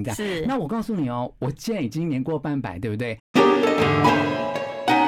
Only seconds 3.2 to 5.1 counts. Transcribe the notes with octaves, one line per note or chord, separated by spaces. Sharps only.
B3 D4 G4 G#4 A#4 C#5
A4 D#5
E2 G#2 D3
C5 C#5 D#5 E5 G#5 B5
C#5
C#4 D#4 F#5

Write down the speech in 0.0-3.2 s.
这样是。那我告诉你哦，我现在已经年过半百，对不对？